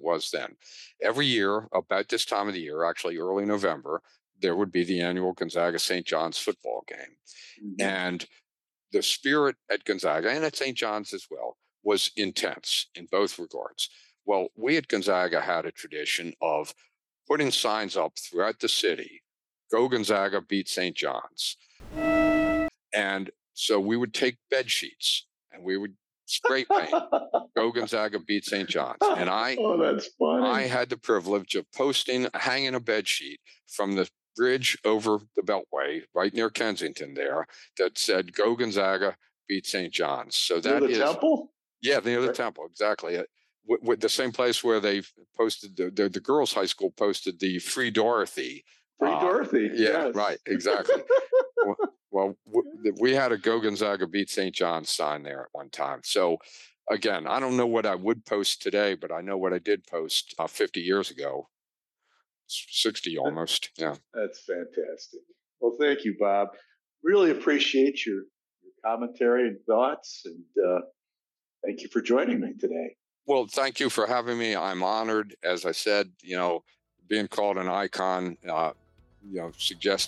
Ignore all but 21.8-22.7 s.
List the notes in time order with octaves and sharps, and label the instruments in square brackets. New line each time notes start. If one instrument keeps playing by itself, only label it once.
[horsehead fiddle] D#4 E5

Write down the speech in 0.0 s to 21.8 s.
was then. Every year, about this time of the year, actually early November, there would be the annual Gonzaga St. John's football game. Mhm. And the spirit at Gonzaga and at St. John's as well was intense in both regards. Well, we at Gonzaga had a tradition of putting signs up throughout the city Go Gonzaga, beat St. John's.